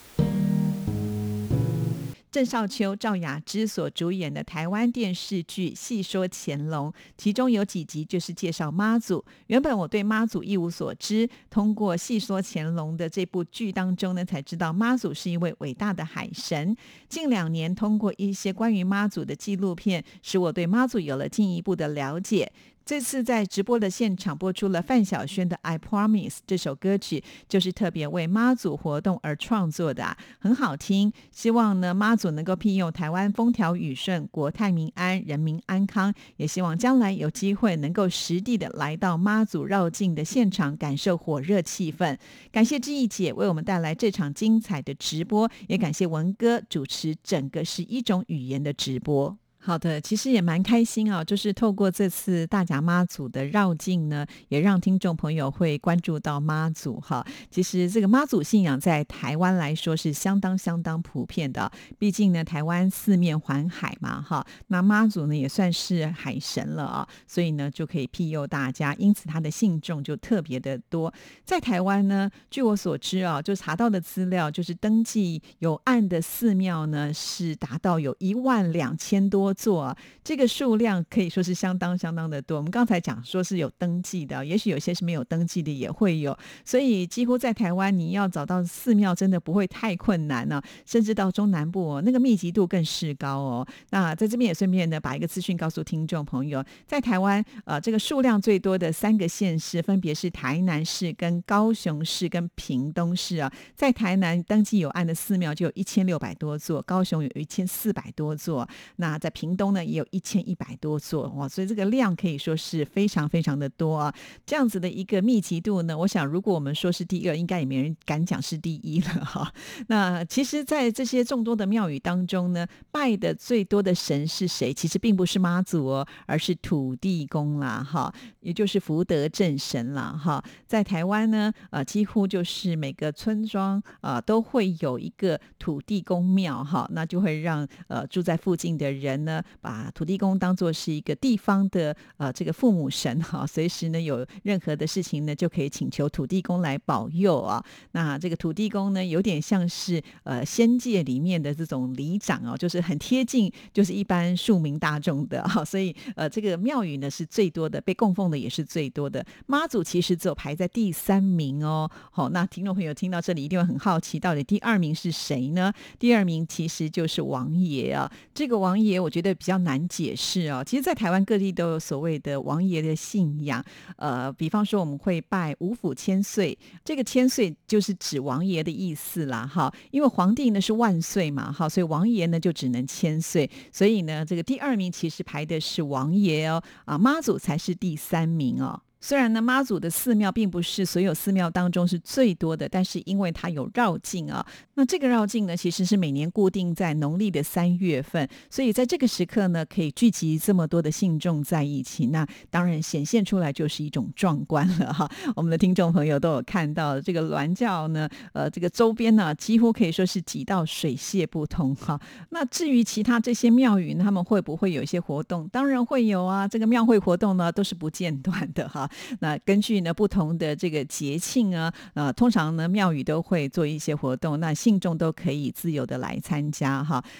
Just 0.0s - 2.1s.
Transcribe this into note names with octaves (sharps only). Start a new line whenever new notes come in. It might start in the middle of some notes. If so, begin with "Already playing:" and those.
D#3 G3 A#3
G#2
A#2 C#3 E3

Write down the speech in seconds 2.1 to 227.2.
郑少秋、赵雅芝所主演的台湾电视剧《戏说乾隆》，其中有几集就是介绍妈祖。原本我对妈祖一无所知，通过《戏说乾隆》的这部剧当中呢，才知道妈祖是一位伟大的海神。近两年，通过一些关于妈祖的纪录片，使我对妈祖有了进一步的了解。这次在直播的现场播出了范晓萱的《I Promise》这首歌曲，就是特别为妈祖活动而创作的，很好听。希望呢妈祖能够庇佑台湾风调雨顺、国泰民安、人民安康，也希望将来有机会能够实地的来到妈祖绕境的现场，感受火热气氛。感谢志毅姐为我们带来这场精彩的直播，也感谢文哥主持整个十一种语言的直播。好的，其实也蛮开心啊，就是透过这次大甲妈祖的绕境呢，也让听众朋友会关注到妈祖哈。其实这个妈祖信仰在台湾来说是相当相当普遍的，毕竟呢台湾四面环海嘛哈，那妈祖呢也算是海神了啊，所以呢就可以庇佑大家，因此他的信众就特别的多。在台湾呢，据我所知啊，就查到的资料就是登记有案的寺庙呢是达到有一万两千多。做这个数量可以说是相当相当的多。我们刚才讲说是有登记的，也许有些是没有登记的也会有，所以几乎在台湾你要找到寺庙真的不会太困难呢。甚至到中南部哦那个密集度更是高哦。那在这边也顺便呢把一个资讯告诉听众朋友，在台湾呃这个数量最多的三个县市分别是台南市、跟高雄市、跟屏东市啊。在台南登记有案的寺庙就有一千六百多座，高雄有一千四百多座。那在屏东呢也有一千一百多座哇，所以这个量可以说是非常非常的多啊。这样子的一个密集度呢，我想如果我们说是第二，应该也没人敢讲是第一了哈。那其实，在这些众多的庙宇当中呢，拜的最多的神是谁？其实并不是妈祖哦，而是土地公啦哈，也就是福德正神啦哈。在台湾呢，呃，几乎就是每个村庄啊都会有一个土地公庙哈，那就会让呃住在附近的人呢。把土地公当做是一个地方的呃这个父母神哈，随时呢有任何的事情呢就可以请求土地公来保佑啊。那这个土地公呢有点像是呃仙界里面的这种里长哦，就是很贴近就是一般庶民大众的哈，所以呃这个庙宇呢是最多的，被供奉的也是最多的。妈祖其实只有排在第三名哦。好，那听众朋友听到这里一定会很好奇，到底第二名是谁呢？第二名其实就是王爷啊。这个王爷我觉。觉得比较难解释哦。其实，在台湾各地都有所谓的王爷的信仰。呃，比方说，我们会拜五府千岁，这个千岁就是指王爷的意思啦。哈，因为皇帝呢是万岁嘛，哈，所以王爷呢就只能千岁。所以呢，这个第二名其实排的是王爷哦，啊，妈祖才是第三名哦。虽然呢，妈祖的寺庙并不是所有寺庙当中是最多的，但是因为它有绕境啊，那这个绕境呢，其实是每年固定在农历的三月份，所以在这个时刻呢，可以聚集这么多的信众在一起，那当然显现出来就是一种壮观了哈。我们的听众朋友都有看到这个銮教呢，呃，这个周边呢几乎可以说是挤到水泄不通哈。那至于其他这些庙宇，他们会不会有一些活动？当然会有啊，这个庙会活动呢都是不间断的哈。那根据呢不同的这个节庆啊，呃，通常呢庙宇都会做一些活动，那信众都可以自由的来参加哈。